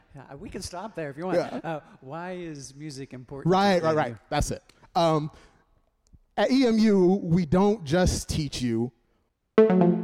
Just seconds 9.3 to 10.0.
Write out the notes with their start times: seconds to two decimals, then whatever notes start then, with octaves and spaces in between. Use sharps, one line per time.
9.58 A3
9.69 F#3
9.81 F3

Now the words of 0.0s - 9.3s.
uh, we can stop there if you want. Yeah. Uh, why is music important? Right, right, right. That's it. Um, at EMU, we don't just teach you